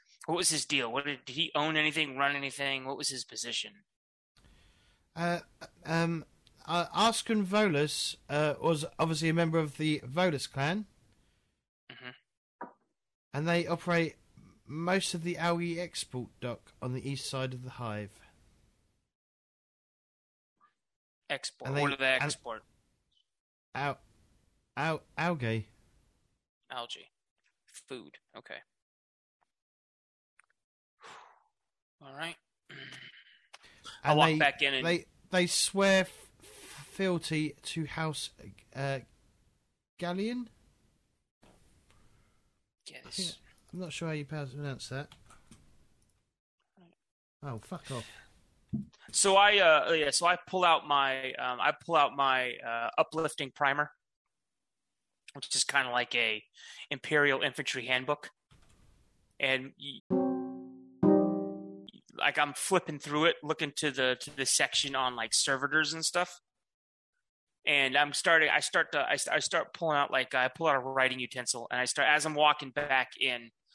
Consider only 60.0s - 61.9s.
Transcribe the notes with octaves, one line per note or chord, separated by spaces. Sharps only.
F#3 C4
F3 G3 D#4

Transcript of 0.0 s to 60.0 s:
What was his deal? What did, did he own anything? Run anything? What was his position? Uh, um, uh, Volus uh, was obviously a member of the Volus clan. And they operate most of the algae export dock on the east side of the hive. Export. They- what do they export? Al, al, algae. Algae. Food. Okay. All right. I'll walk they, back in and They they swear f- fealty to House uh, Galleon. Get I think- this. I'm not sure how you pronounce that. Oh, fuck off! So I uh yeah, so I pull out my um I pull out my uh uplifting primer, which is kind of like a Imperial Infantry handbook. And